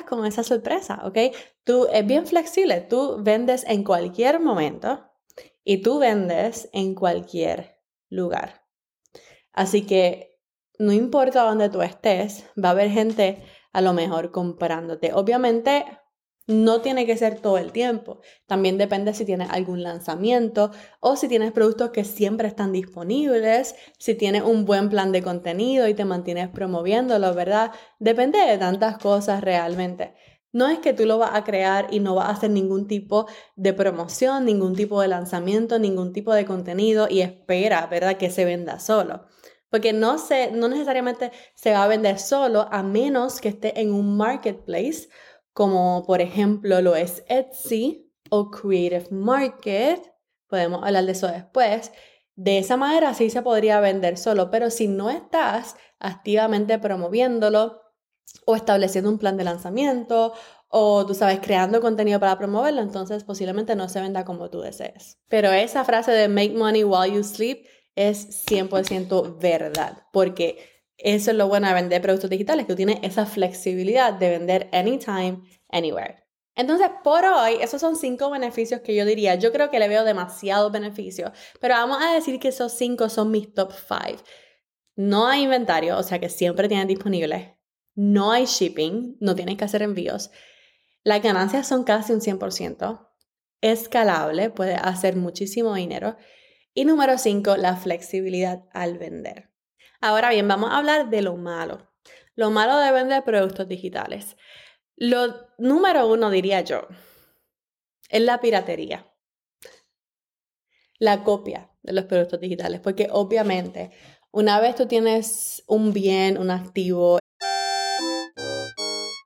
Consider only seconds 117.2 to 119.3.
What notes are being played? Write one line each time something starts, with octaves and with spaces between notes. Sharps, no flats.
G4 F5 G5 A5
C4 E4
C#2 A2 G5
G#3 D#4 A#4 C#6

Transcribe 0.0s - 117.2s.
con esa sorpresa, ¿ok? Tú es bien flexible, tú vendes en cualquier momento y tú vendes en cualquier lugar. Así que no importa dónde tú estés, va a haber gente a lo mejor comprándote. Obviamente no tiene que ser todo el tiempo. También depende si tienes algún lanzamiento o si tienes productos que siempre están disponibles, si tienes un buen plan de contenido y te mantienes promoviéndolo, ¿verdad? Depende de tantas cosas realmente. No es que tú lo vas a crear y no vas a hacer ningún tipo de promoción, ningún tipo de lanzamiento, ningún tipo de contenido y espera, ¿verdad? Que se venda solo. Porque no, se, no necesariamente se va a vender solo a menos que esté en un marketplace, como por ejemplo lo es Etsy o Creative Market. Podemos hablar de eso después. De esa manera sí se podría vender solo, pero si no estás activamente promoviéndolo, o estableciendo un plan de lanzamiento o tú sabes, creando contenido para promoverlo, entonces posiblemente no se venda como tú desees. Pero esa frase de make money while you sleep es 100% verdad, porque eso es lo bueno de vender productos digitales, que tú tienes esa flexibilidad de vender anytime, anywhere. Entonces, por hoy, esos son cinco beneficios que yo diría. Yo creo que le veo demasiados beneficios, pero vamos a decir que esos cinco son mis top five. No hay inventario, o sea que siempre tienes disponible. No hay shipping, no tienes que hacer envíos. Las ganancias son casi un 100%. Escalable, puede hacer muchísimo dinero. Y número 5, la flexibilidad al vender. Ahora bien, vamos a hablar de lo malo. Lo malo de vender productos digitales. Lo número uno, diría yo, es la piratería. La copia de los productos digitales, porque obviamente una vez tú tienes un bien, un activo,